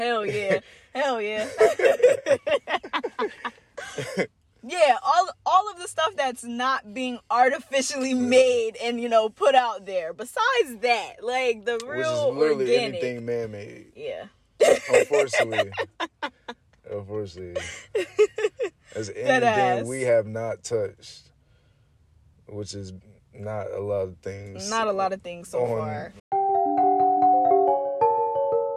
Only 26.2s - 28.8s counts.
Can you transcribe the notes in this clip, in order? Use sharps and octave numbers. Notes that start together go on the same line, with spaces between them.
G4 G5
G4
F5
D4
F#5
G4
G4 F#5
D4 F#5
C5
F5
G4
C#5 G#5
C#5
A#4 A5
A#4
C#5
A#4